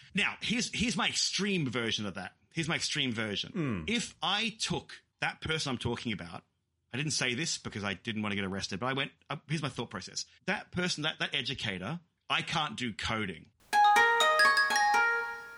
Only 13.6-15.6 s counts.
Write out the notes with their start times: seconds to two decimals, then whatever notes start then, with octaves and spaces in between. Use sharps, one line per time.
13.73 G#5
13.84 D#6
13.96 A#4
14.20 D#5 D#6
14.39 G#6
14.45 C#6
14.57 G#6
14.70 G#5
14.76 A#6
14.94 A#4 A#6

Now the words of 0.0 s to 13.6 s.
Now, here's, here's my extreme version of that. Here's my extreme version. Mm. If I took that person I'm talking about I didn't say this because I didn't want to get arrested, but I went, uh, here's my thought process. That person, that, that educator, I can't do coding.